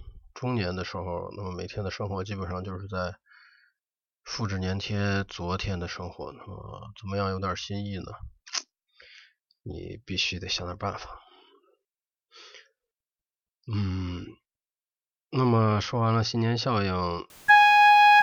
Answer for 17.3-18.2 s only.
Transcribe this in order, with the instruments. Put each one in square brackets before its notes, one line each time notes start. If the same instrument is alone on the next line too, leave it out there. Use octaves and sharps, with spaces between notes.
[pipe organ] G#5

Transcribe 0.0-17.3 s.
中年的时候，那么每天的生活基本上就是在复制粘贴昨天的生活。那么怎么样有点新意呢？你必须得想点办法。嗯。那么说完了新年效应，